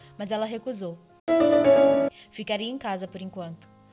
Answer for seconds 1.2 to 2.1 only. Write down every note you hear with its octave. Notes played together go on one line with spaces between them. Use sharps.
E4 E5
D4 D5
D4 D5
C#4 C#5
C#4 C#5